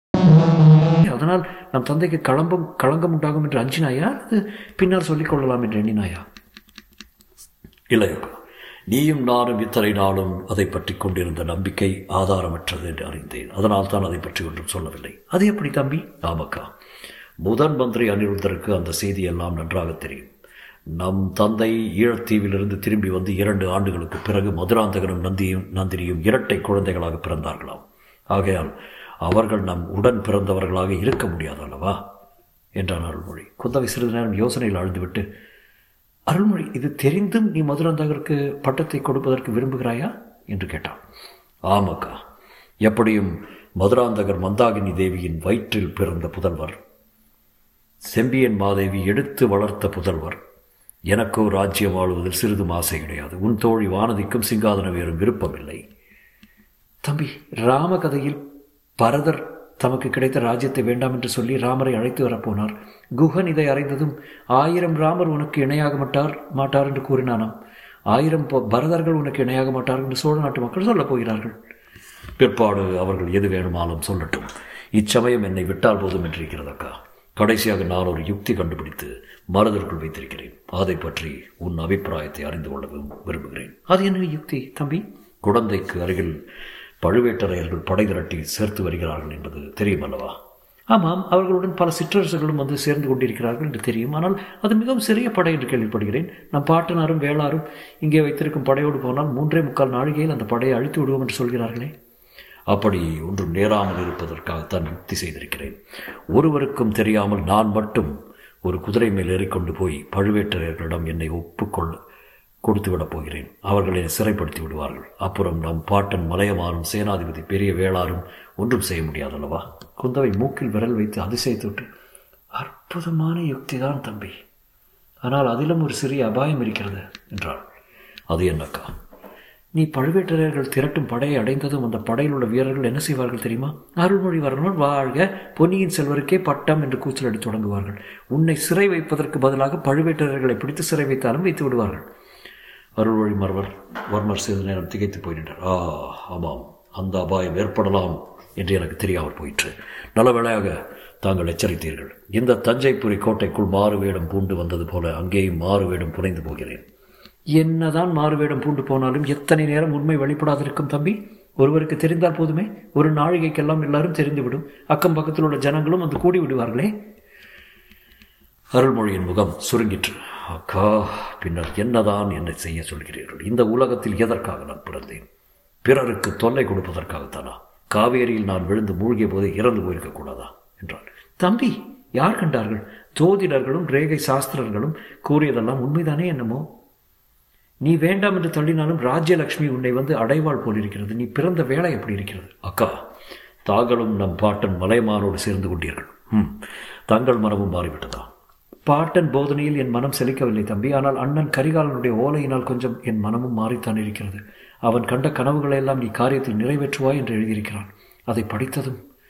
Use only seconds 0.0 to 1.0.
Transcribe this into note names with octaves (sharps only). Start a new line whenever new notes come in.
F#3
D#3
E3
D#3
E3